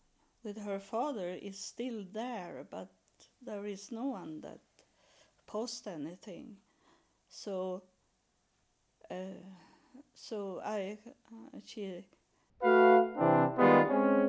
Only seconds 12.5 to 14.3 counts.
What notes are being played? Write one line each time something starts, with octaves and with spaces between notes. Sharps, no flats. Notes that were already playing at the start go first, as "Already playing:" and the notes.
A3 F#4 B4 F5
C3 E3 C4 D4
D#3 G3 G#3 B3 F4
G#3 C4 C#4